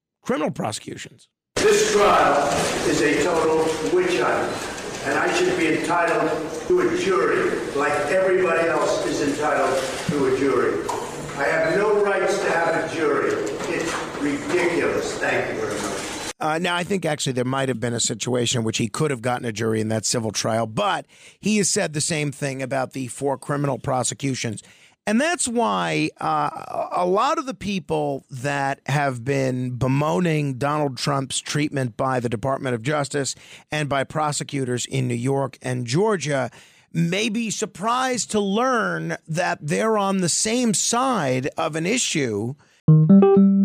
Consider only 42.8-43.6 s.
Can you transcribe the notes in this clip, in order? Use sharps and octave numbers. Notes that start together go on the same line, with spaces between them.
D#3
G3
G4
G3